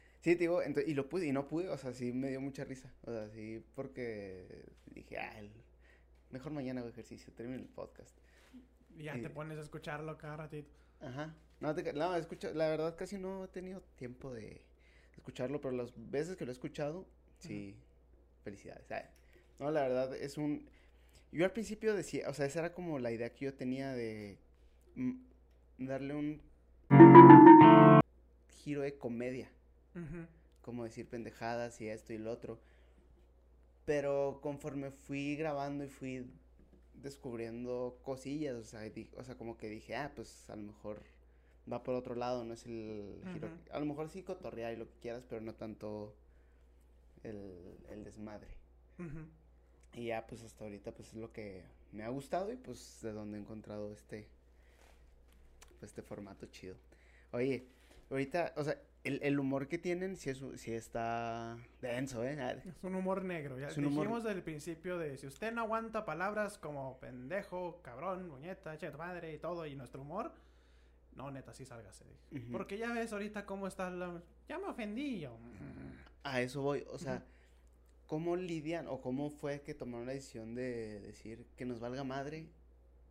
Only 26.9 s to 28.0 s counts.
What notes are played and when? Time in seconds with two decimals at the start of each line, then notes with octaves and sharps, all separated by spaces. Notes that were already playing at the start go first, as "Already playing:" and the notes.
Already playing: C#3 F#3 A#3 D4
27.00 E4
27.15 F4
27.30 D#4
27.46 E4
27.61 D3 F3 A3